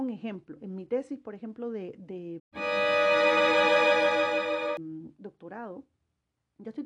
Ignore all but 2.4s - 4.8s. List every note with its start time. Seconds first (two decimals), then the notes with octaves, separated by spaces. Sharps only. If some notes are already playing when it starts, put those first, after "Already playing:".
2.58 D#4 B4 D5 G#5 D6 D#6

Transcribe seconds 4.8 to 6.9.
mm, doctorado, yo estoy